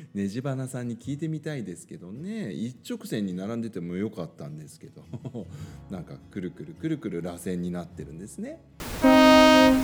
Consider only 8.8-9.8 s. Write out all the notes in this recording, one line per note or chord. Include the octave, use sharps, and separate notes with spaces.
C4 D#4